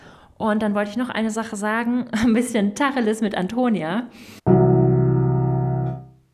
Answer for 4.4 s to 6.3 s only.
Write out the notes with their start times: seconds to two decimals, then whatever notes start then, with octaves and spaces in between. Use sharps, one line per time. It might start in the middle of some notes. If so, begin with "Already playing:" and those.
4.47 C2 C3 E3 F#3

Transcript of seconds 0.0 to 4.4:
Und dann wollte ich noch eine Sache sagen, ein bisschen Tacheles mit Antonia.